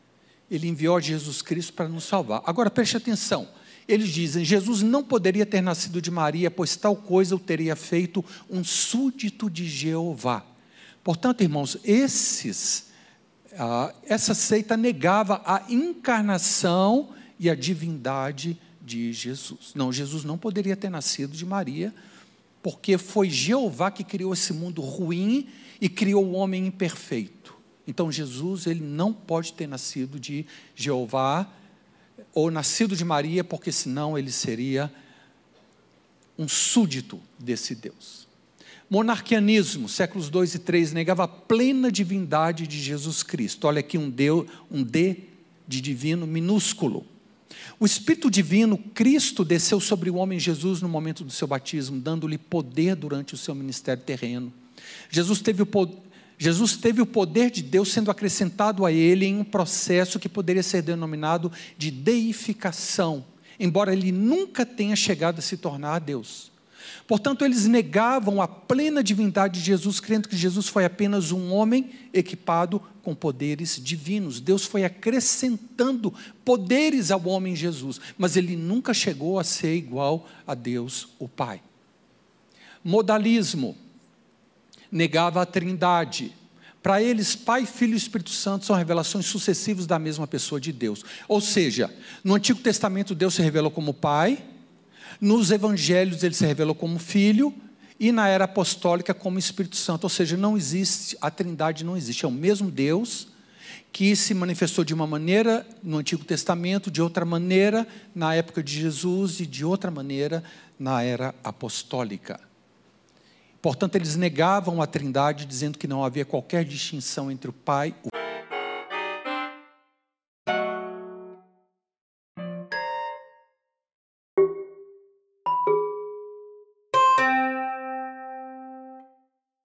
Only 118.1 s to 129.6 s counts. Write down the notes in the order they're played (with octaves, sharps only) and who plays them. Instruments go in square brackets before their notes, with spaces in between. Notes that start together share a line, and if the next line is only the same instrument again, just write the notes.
[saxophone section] E3 G3 A#3 E4 A4 A#4
F2 A2 D#3 C#4 G#4 F#5
F#3 D#4 G4 G#4 D5
C4 D4
[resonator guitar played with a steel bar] F#3 A3 D#5 F#5
[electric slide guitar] F3 D5
[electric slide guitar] A4 C5 D5 [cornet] A#5 [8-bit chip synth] G#6
[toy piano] G4
B5
G#4
[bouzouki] C5
C4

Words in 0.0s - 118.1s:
Ele enviou Jesus Cristo para nos salvar. Agora preste atenção. Eles dizem: Jesus não poderia ter nascido de Maria, pois tal coisa o teria feito um súdito de Jeová. Portanto, irmãos, esses, ah, essa seita negava a encarnação e a divindade de Jesus. Não, Jesus não poderia ter nascido de Maria, porque foi Jeová que criou esse mundo ruim e criou o homem imperfeito. Então Jesus, ele não pode ter nascido de Jeová ou nascido de Maria, porque senão ele seria um súdito desse Deus. Monarquianismo, séculos 2 e 3, negava a plena divindade de Jesus Cristo. Olha aqui um D, um D de divino minúsculo. O Espírito Divino, Cristo, desceu sobre o homem Jesus no momento do seu batismo, dando-lhe poder durante o seu ministério terreno. Jesus teve, o, Jesus teve o poder de Deus sendo acrescentado a ele em um processo que poderia ser denominado de deificação, embora ele nunca tenha chegado a se tornar Deus. Portanto, eles negavam a plena divindade de Jesus, crendo que Jesus foi apenas um homem equipado com poderes divinos. Deus foi acrescentando poderes ao homem Jesus, mas ele nunca chegou a ser igual a Deus, o Pai. Modalismo negava a Trindade. Para eles, Pai, Filho e Espírito Santo são revelações sucessivas da mesma pessoa de Deus. Ou seja, no Antigo Testamento Deus se revelou como Pai, nos evangelhos ele se revelou como filho e na era apostólica como Espírito Santo. Ou seja, não existe, a Trindade não existe, é o mesmo Deus que se manifestou de uma maneira no Antigo Testamento, de outra maneira na época de Jesus e de outra maneira na era apostólica. Portanto, eles negavam a Trindade, dizendo que não havia qualquer distinção entre o Pai, o